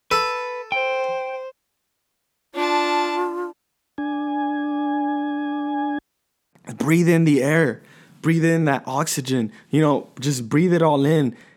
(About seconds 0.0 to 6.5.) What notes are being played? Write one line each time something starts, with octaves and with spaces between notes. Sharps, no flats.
A4 B4
C5 G5
D4 F4 A5
D4 G#5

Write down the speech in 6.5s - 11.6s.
breathe in the air, breathe in that oxygen, you know, just breathe it all in.